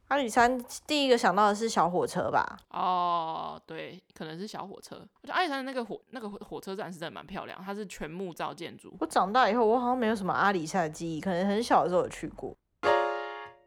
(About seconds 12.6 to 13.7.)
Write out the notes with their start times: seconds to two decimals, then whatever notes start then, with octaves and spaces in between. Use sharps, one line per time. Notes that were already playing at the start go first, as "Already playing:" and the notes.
12.83 F4 G#4 C#5 D5 A#5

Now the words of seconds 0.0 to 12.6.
阿里山第一个想到的是小火车吧？哦，对，可能是小火车。我觉得阿里山的那个火那个火车站是真的蛮漂亮，它是全木造建筑。我长大以后，我好像没有什么阿里山的记忆，可能很小的时候有去过。